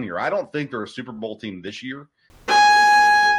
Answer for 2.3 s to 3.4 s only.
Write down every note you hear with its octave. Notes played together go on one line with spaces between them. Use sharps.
G#5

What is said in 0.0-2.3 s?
here. I don't think they're a Super Bowl team this year,